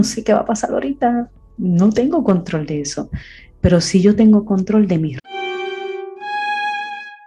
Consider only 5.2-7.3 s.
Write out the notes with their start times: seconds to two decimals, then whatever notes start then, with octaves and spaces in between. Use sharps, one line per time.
5.30 F#4 G4 G5
6.21 G#5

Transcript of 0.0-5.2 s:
sé qué va a pasar ahorita. No tengo control de eso. Pero sí yo tengo control de mis